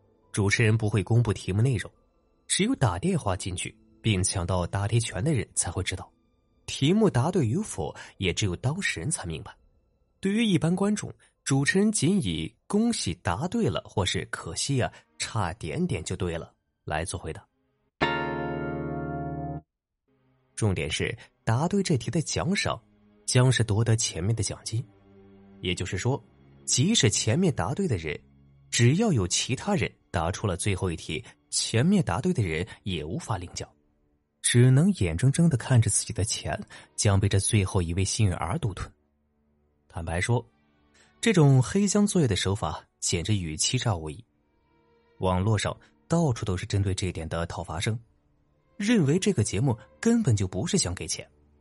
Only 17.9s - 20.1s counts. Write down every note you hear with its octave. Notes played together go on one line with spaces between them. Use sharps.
D#2 C#3 F4 A4 F5 A#5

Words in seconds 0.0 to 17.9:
主持人不会公布题目内容，只有打电话进去并抢到答题权的人才会知道。题目答对与否，也只有当事人才明白。对于一般观众。主持人仅以“恭喜答对了”或是“可惜啊，差点点就对了”来做回答。